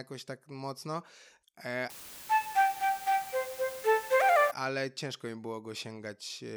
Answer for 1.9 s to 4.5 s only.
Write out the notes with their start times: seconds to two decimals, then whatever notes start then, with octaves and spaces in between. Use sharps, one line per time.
2.30 A5
2.56 G5
2.81 G5
3.07 G5
3.33 C5
3.59 C5
3.85 A4
4.11 C5
4.21 G5
4.29 F5
4.36 D5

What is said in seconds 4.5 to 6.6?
ale ciężko mi było go sięgać